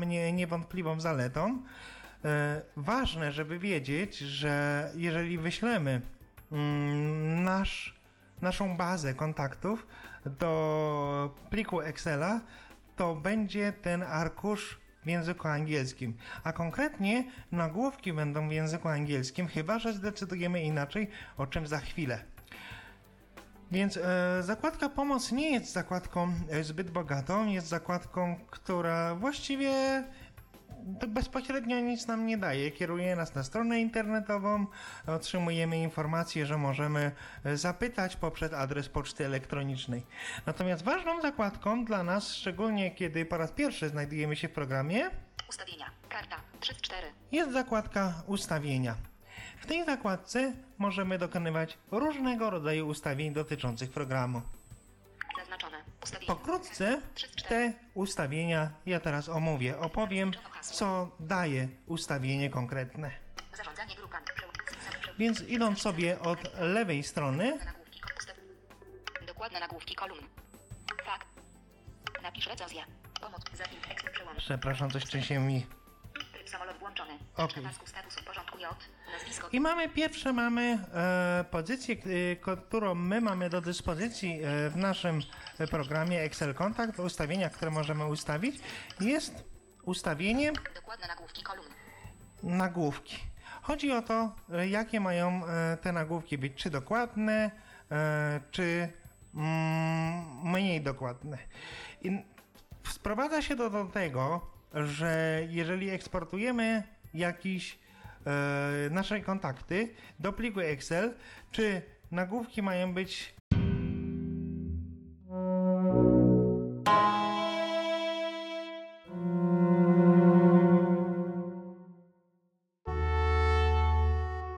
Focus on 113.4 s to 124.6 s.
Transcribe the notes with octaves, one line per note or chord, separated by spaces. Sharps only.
E2 G3
F#3
B1
G#3 E4
F3 F#3
D#2 F#4 A4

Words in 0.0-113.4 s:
mnie niewątpliwą zaletą. Yy, ważne, żeby wiedzieć, że jeżeli wyślemy yy, nasz naszą bazę kontaktów do pliku Excela, to będzie ten arkusz w języku angielskim, a konkretnie nagłówki będą w języku angielskim, chyba że zdecydujemy inaczej, o czym za chwilę. Więc e, zakładka pomoc nie jest zakładką e, zbyt bogatą, jest zakładką, która właściwie to bezpośrednio nic nam nie daje. Kieruje nas na stronę internetową, otrzymujemy informację, że możemy e, zapytać poprzez adres poczty elektronicznej. Natomiast ważną zakładką dla nas, szczególnie kiedy po raz pierwszy znajdujemy się w programie, Ustawienia. Karta. 3 z 4. jest zakładka ustawienia. W tej zakładce możemy dokonywać różnego rodzaju ustawień dotyczących programu. Zaznaczone. Ustawienia. Pokrótce te ustawienia ja teraz omówię. Opowiem, co daje ustawienie konkretne. Więc idąc sobie od lewej strony, Dokładne nagłówki kolumn. Napisz recenzję. Przepraszam, coś trzęsie mi. Samolot włączony. Status w porządku J. Nazwisko. I mamy pierwsze, mamy e, pozycję, e, którą my mamy do dyspozycji e, w naszym programie Excel Contact, w ustawieniach, które możemy ustawić, jest ustawienie Dokładne nagłówki kolumn. nagłówki. Chodzi o to, e, jakie mają e, te nagłówki być, czy dokładne, czy mm, mniej dokładne. I sprowadza się to do tego, że jeżeli eksportujemy jakiś e, nasze kontakty do pliku Excel, czy nagłówki mają być